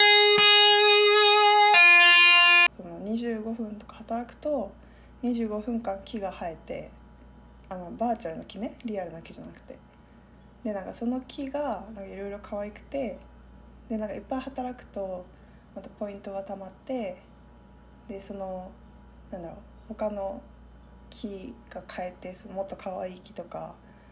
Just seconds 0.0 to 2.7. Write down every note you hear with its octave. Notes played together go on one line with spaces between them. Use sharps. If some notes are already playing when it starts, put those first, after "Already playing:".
Already playing: G#4
G#4
F4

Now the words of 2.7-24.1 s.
その25分とか働くと 25分間木が生えて あのバーチャルの木ねリアルな木じゃなくて。でなんかその木がいろいろ可愛くてでなんかいっぱい働くとまたポイントがたまってでそのなんだろう他の木が変えてそのもっと可愛い木とか